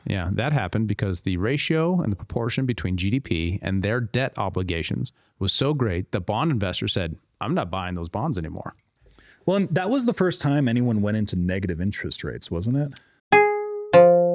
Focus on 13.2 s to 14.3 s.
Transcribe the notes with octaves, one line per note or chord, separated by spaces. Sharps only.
G#4
F3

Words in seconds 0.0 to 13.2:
Yeah, that happened because the ratio and the proportion between GDP and their debt obligations was so great that bond investors said, "I'm not buying those bonds anymore." Well, that was the first time anyone went into negative interest rates, wasn't it?